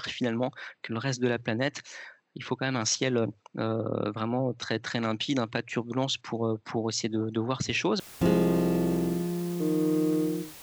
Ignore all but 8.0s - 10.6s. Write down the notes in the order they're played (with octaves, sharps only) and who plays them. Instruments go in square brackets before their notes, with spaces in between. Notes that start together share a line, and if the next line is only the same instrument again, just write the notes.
[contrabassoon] C2 [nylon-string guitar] F3 G#3
[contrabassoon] D#3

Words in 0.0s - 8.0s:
finalement que le reste de la planète il faut quand même un ciel euh, vraiment très très limpide, un pas de turbulence pour euh, pour essayer de, voir ces choses.